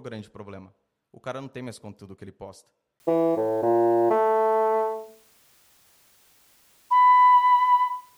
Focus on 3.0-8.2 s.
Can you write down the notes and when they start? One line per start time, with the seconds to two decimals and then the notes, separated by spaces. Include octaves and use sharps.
3.08 E3
3.37 A2
3.62 A#2
4.11 A3
6.90 B5